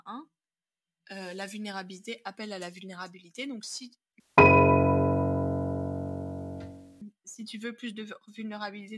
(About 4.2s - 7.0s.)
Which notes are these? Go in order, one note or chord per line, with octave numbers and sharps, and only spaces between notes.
F#1 G#4 B5 D#7